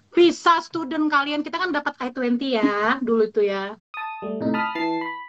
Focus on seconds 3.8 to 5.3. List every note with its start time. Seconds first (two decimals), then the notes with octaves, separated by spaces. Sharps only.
3.94 A5 D#6
4.22 G3 A3
4.41 A2 C3 D#4
4.54 A5 B5 D#6 F6
4.75 E3 A5 A6 C7
5.01 B5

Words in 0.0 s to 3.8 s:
visa student kalian, kita kan dapat I-20 ya, dulu itu ya.